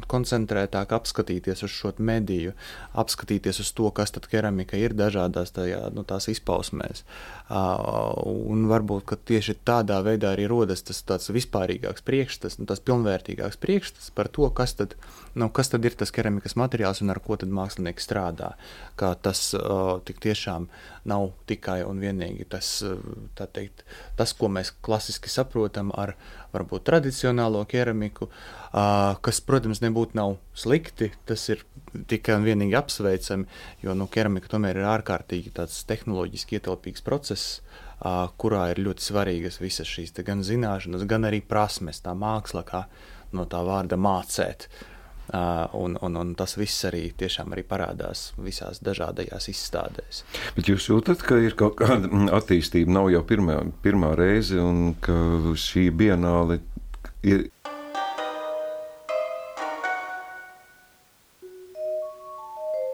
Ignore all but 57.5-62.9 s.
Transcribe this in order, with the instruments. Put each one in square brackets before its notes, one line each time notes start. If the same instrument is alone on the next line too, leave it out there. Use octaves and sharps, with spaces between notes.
[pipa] D4
F#3 G4
D#3 B4 D#5
C5 D#5 E5
D3 D#3 F#4 A#4
F#4 F#5
[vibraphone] F#4
D#5
C#6
A5
D#5
C5